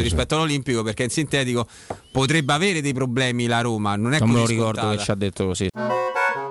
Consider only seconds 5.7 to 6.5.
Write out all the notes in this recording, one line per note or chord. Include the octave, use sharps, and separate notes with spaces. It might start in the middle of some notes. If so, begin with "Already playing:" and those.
B2 A3
F#4 C5 B5
A#4 B4 C#5 F#5 A5
C#3